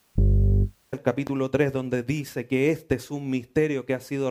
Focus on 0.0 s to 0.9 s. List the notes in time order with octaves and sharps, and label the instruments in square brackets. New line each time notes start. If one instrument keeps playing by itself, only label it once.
[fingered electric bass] G1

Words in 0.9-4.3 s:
al capítulo 3 donde dice que este es un misterio que ha sido